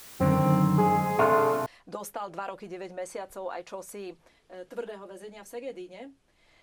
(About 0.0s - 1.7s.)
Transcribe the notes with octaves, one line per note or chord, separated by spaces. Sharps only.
F#2 D3 D#3 C4
G#3 G#4
C3 A3 D4 F4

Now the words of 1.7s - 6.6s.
dostal 2 roky 9 mesiacov aj čosi e, tvrdého väzenia v Segedíne.